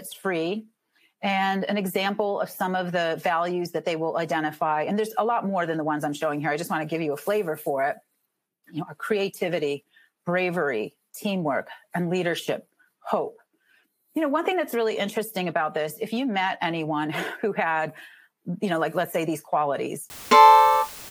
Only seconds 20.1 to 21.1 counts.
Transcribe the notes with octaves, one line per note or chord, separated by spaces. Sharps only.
A4 C5 D5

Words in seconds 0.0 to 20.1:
it's free. And an example of some of the values that they will identify. And there's a lot more than the ones I'm showing here. I just want to give you a flavor for it. You know, creativity, bravery, teamwork, and leadership, hope. You know, one thing that's really interesting about this, if you met anyone who had you know, like let's say these qualities,